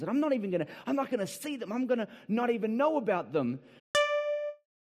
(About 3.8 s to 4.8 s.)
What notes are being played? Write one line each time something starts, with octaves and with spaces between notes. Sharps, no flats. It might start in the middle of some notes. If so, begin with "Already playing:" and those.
D5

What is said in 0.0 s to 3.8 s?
And I'm not even going to, I'm not going to see them. I'm going to not even know about them